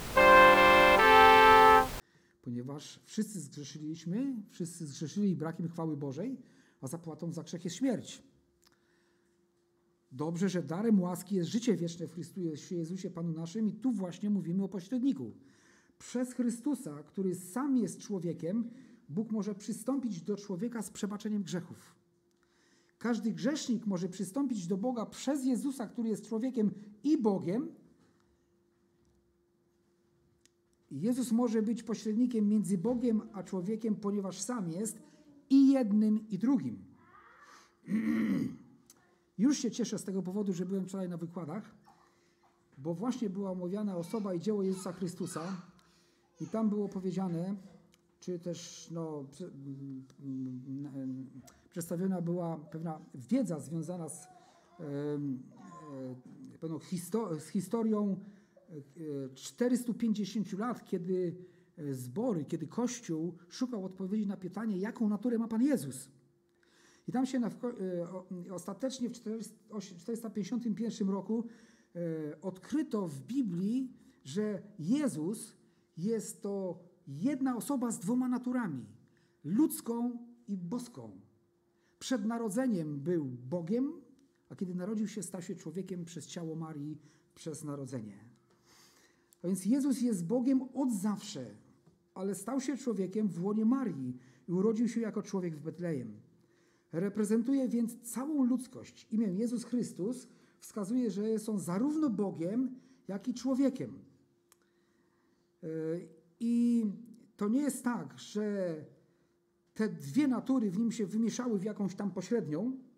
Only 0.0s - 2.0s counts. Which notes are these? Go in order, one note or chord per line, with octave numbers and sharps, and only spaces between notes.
G3 D4 F4 C5
C5
C4 G4 A4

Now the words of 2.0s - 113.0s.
ponieważ wszyscy zgrzeszyliśmy, wszyscy zgrzeszyli brakiem chwały Bożej, a zapłatą za grzech jest śmierć. Dobrze, że darem łaski jest życie wieczne w Chrystusie Jezusie Panu naszym i tu właśnie mówimy o pośredniku. Przez Chrystusa, który sam jest człowiekiem, Bóg może przystąpić do człowieka z przebaczeniem grzechów. Każdy grzesznik może przystąpić do Boga przez Jezusa, który jest człowiekiem i Bogiem. Jezus może być pośrednikiem między Bogiem a człowiekiem, ponieważ sam jest i jednym, i drugim. Już się cieszę z tego powodu, że byłem wczoraj na wykładach, bo właśnie była omawiana osoba i dzieło Jezusa Chrystusa, i tam było powiedziane, czy też no, przedstawiona była pewna wiedza związana z, pewną histo z historią 450 lat, kiedy zbory, kiedy Kościół szukał odpowiedzi na pytanie, jaką naturę ma Pan Jezus. I tam się na, ostatecznie w 451 roku odkryto w Biblii, że Jezus jest to jedna osoba z dwoma naturami ludzką i boską. Przed narodzeniem był Bogiem, a kiedy narodził się, stał się człowiekiem przez ciało Marii, przez narodzenie. A więc Jezus jest Bogiem od zawsze, ale stał się człowiekiem w łonie Marii i urodził się jako człowiek w Betlejem. Reprezentuje więc całą ludzkość. Imię Jezus Chrystus wskazuje, że jest on zarówno Bogiem, jak i człowiekiem. I to nie jest tak, że te dwie natury w nim się wymieszały w jakąś tam pośrednią,